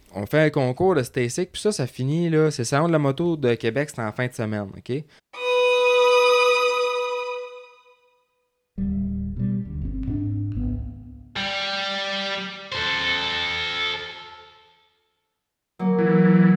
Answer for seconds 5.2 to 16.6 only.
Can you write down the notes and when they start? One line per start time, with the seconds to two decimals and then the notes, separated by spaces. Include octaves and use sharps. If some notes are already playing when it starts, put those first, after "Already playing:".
5.37 B4 D#6
8.78 D1 G3
9.36 B2 G3
9.65 D2
9.82 G1 C4
10.07 G#2 D4
10.55 G#1 C#2 B3
11.37 G3
12.72 A4 C5
15.79 F#3 A#3
15.99 E3